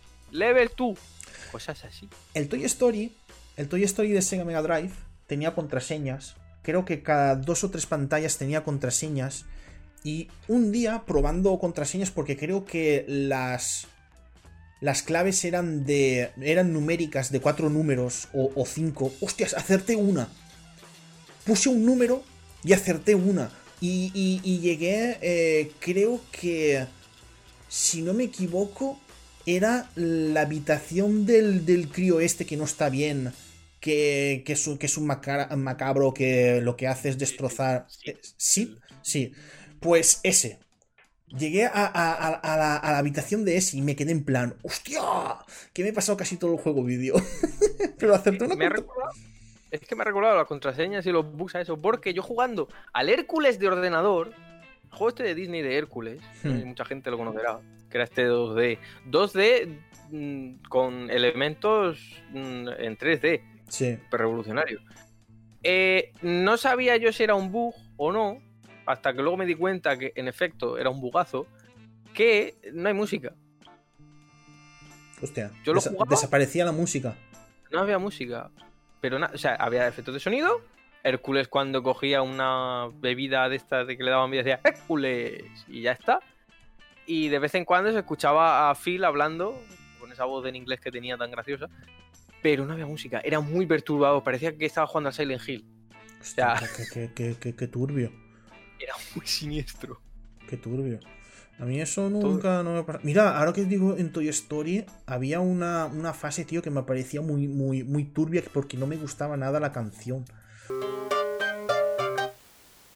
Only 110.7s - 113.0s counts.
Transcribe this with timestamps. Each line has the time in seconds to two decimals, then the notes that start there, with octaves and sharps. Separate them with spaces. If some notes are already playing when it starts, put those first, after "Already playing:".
Already playing: C3
110.82 G#3
111.11 G#3 D5 F5
111.40 G#3 D#5 G5
111.69 G#3 D5 F5
111.98 C3 D5 F5
112.18 D#5 G5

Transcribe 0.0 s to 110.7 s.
level 2, cosas así. El Toy Story, el Toy Story de Sega Mega Drive tenía contraseñas. Creo que cada dos o tres pantallas tenía contraseñas. Y un día probando contraseñas, porque creo que las. Las claves eran de. eran numéricas de cuatro números o, cinco. ¡Hostias! Acerté una. Puse un número y acerté una. Y, llegué. Eh, creo que. Si no me equivoco. Era la habitación del, del crío este que no está bien. Que, que, es, un, que es un macabro que lo que hace es destrozar. Sí, sí. Pues ese. Llegué a, la, habitación de ese y me quedé en plan, ¡hostia! Que me he pasado casi todo el juego vídeo. Pero acerté una me Es que me ha recordado las contraseñas y los bugs a eso. Porque yo jugando al Hércules de ordenador, el juego este de Disney de Hércules, hmm. mucha gente lo conocerá, que era este 2D. 2D mm, con elementos mm, en 3D. Sí. Revolucionario. Eh, no sabía yo si era un bug o no, hasta que luego me di cuenta que en efecto era un bugazo, que no hay música. Hostia, Yo lo desaparecía la música. No había música. Pero nada, o sea, había efectos de sonido. Hércules cuando cogía una bebida de estas de que le daban vida decía Hércules y ya está. Y de vez en cuando se escuchaba a Phil hablando con esa voz en inglés que tenía tan graciosa. Pero no había música, era muy perturbado, parecía que estaba jugando a Silent Hill. o sea, qué turbio. Era muy siniestro. Qué turbio. A mí eso nunca no me pasado. Mira, ahora que digo en Toy Story, había una, fase, tío, que me parecía muy, muy, muy turbia porque no me gustaba nada la canción.